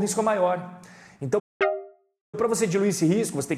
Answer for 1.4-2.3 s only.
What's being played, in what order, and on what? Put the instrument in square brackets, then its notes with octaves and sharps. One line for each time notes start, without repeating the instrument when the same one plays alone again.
[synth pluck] G4 D#5 F5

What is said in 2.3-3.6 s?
para você diluir esse risco, você tem